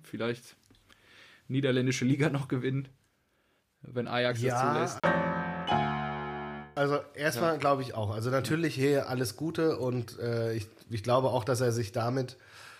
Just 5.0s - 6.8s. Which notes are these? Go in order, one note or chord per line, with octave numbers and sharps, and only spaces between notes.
A1 F2 C#5 D5 G6 A#6
D2 F5 F#5 G#5 F#7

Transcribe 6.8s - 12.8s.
Also erstmal ja. glaube ich auch. Also natürlich hier alles Gute und äh, ich, ich glaube auch, dass er sich damit